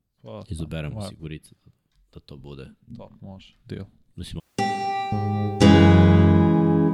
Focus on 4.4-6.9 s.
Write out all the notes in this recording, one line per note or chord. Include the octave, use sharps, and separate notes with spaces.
G4
G#2
F#2 C#3 E3 G#3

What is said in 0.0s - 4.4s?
Pa, izaberemo pa, siguricu da, da to bude. Top, može. Deal. Mislim,